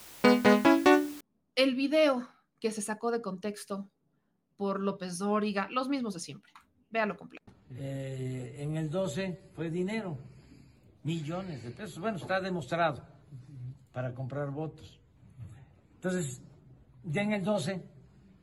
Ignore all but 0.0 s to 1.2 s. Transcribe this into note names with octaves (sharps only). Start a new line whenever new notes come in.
G#3 B3
G#3 B3
C#4 E4
D4 F#4